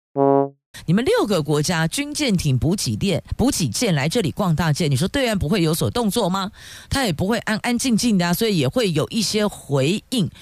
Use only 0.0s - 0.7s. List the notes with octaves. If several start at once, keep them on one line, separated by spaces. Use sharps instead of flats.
C#3